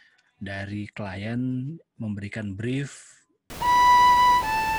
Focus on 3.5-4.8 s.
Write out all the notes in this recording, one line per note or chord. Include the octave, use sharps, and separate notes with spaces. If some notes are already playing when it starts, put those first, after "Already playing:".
B5
A5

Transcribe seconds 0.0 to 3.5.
dari klien memberikan brief